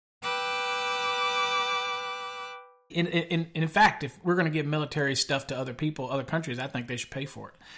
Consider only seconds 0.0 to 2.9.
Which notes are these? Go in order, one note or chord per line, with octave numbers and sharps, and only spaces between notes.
B4 G5 D6 E6 F#6